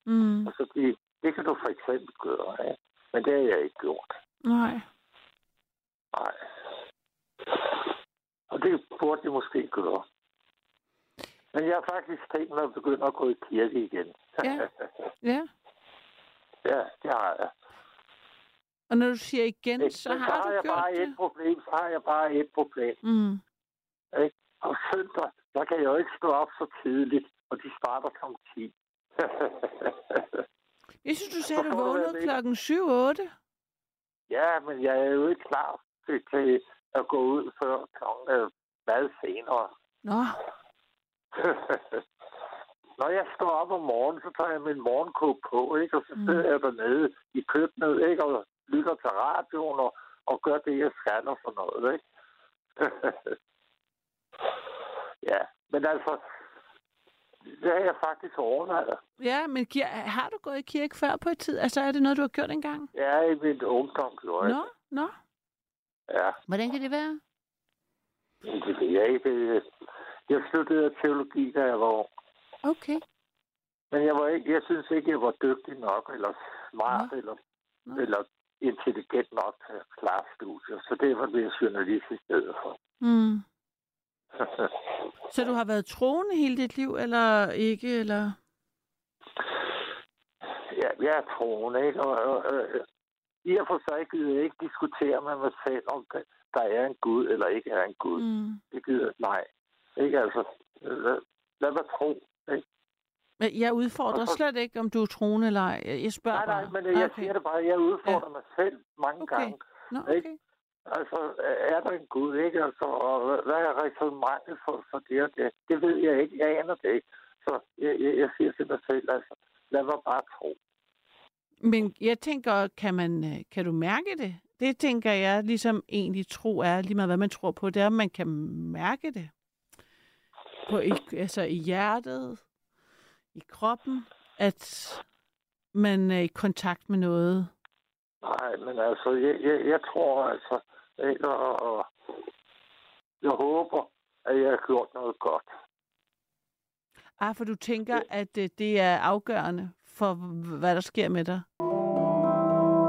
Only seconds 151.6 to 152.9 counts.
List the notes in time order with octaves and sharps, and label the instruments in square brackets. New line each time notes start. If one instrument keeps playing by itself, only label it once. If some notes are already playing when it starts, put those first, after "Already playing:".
Already playing: [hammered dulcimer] E3 [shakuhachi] F4
[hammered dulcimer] G3
[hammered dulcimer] E3 [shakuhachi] C#4
[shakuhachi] D4
D#4
[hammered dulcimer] C4 [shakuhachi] E4
[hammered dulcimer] E3